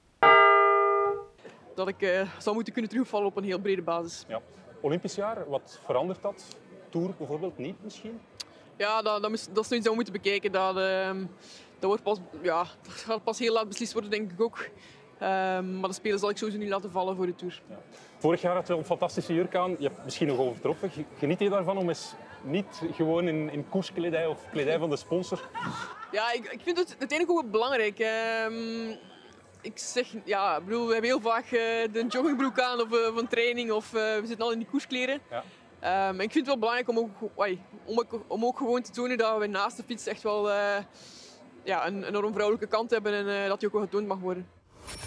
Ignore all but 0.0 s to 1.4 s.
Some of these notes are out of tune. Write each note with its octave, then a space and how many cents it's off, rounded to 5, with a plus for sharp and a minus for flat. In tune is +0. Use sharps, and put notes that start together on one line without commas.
G4 +45 A#4 -15 E5 -25